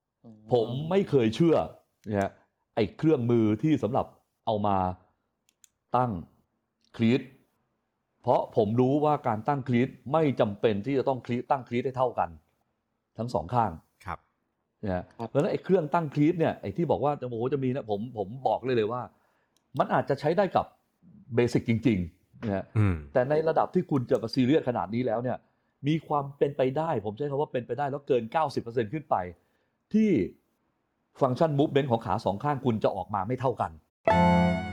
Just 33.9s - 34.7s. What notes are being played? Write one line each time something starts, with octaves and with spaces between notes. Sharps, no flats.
F2 G#2 F3 E5 F#5 A5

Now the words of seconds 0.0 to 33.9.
ผมไม่เคยเชื่อนะฮะไอ้เครื่องมือที่สำหรับเอามาตั้งคลีตเพราะผมรู้ว่าการตั้งคลีตไม่จำเป็นที่จะต้องคลีตตั้งคลีตให้เท่ากันทั้งสองข้างครับนะฮะเพราะฉะนั้นไอ้เครื่องตั้งคลีตเนี่ยไอ้ที่บอกว่าจะโอ้โหจะมีนะผมผมบอกเลยเลยว่ามันอาจจะใช้ได้กับเบสิกจริงๆนะฮะอืมแต่ในระดับที่คุณจะมาซีเรียสขนาดนี้แล้วเนี่ยมีความเป็นไปได้ ผมใช้คำว่าเป็นไปได้แล้วเกิน 90%ขึ้นไป ที่ ฟังก์ชันมูฟเ m น n ของขาสองข้างคุณจะออกมาไม่เท่ากัน